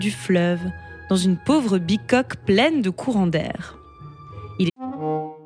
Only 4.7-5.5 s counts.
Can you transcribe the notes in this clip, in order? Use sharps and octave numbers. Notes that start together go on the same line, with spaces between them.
C4
G2
C#4
D#3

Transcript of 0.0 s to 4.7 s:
du fleuve, dans une pauvre bicoque pleine de courants d'air. Il